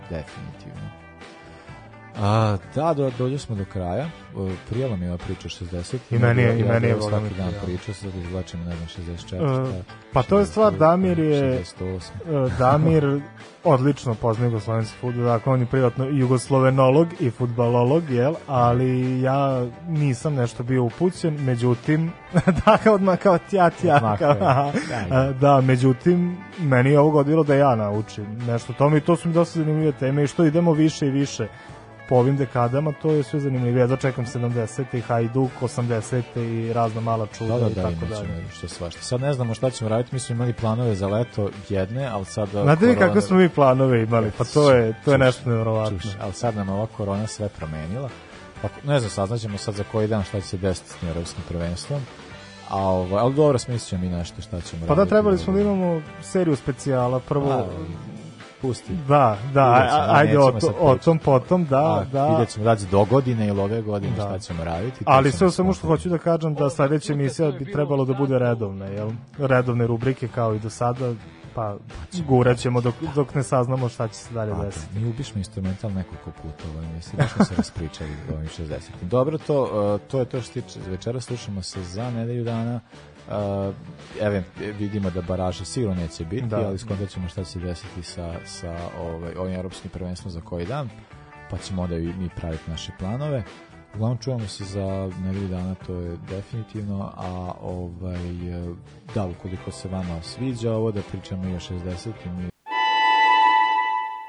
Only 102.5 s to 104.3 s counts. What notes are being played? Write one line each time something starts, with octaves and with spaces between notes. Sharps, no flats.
A5 B5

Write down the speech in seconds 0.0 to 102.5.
definitivno. A, da, do, dođe smo do kraja. Prijela mi je ova priča 60. I meni je- i meni je, svaki dan priča, sad izvlačim, ne znam, 64. E, pa to je stvar, Damir je 68. e, Damir odlično poznaje jugoslovenski fudbal, dakle on je privatno jugoslovenolog i futbalolog, jel, ali ja nisam nešto bio upućen, međutim, da, odmah kao tja, tja, Odmah, kao, da, da. da, međutim, meni je ovo godilo da ja naučim nešto o tome i to su mi dosta zanimljive teme i što idemo više i više po ovim dekadama, to je sve zanimljivo. Ja dočekam 70. Hajduk, 80. i razna mala čuda Da, da, i da, tako dalje. što svašta. Sad ne znamo šta ćemo raditi, mi smo imali planove za leto jedne, ali sad... Znate vi kakve smo mi planove imali? Pa to je, to je Čuš, nešto nevjerovatno. čuš, ali sad nam ova korona sve promenila. Pa, ne znam, saznaćemo sad za koji dan šta će se desiti s evropskim prvenstvom. A, ovaj, ali dobro, smislit ćemo mi nešto šta ćemo Pa da, raditi. trebali smo da imamo seriju specijala, prvo... Pa, pusti. Da, da, ćemo, ajde o, to, o tom potom, da, A, da. Vidjet ćemo da do godine ili ove godine Da. šta ćemo raditi. Ali sve samo što hoću da kažem da sledeća emisija bi trebalo da bude redovna, jel? Redovne rubrike kao i do sada, pa gurat ćemo dok, dok ne saznamo šta će se dalje Pa, desiti. Mi ubiš mi instrumental nekoliko puta ovaj mislim da smo se raspričali do ovih 60. Dobro, to, uh, to je to što tiče večera, slušamo se za nedelju dana. Uh, evo, vidimo da baraža sigurno neće biti, Da. ali skontat ćemo šta će se desiti sa, sa ovaj, ovim evropskim prvenstvom za koji dan, pa ćemo onda i mi praviti naše planove. Uglavnom čuvamo se za nedelju dana, to je definitivno, a ovaj, da, ukoliko se vama sviđa ovo, da pričamo i o 60-im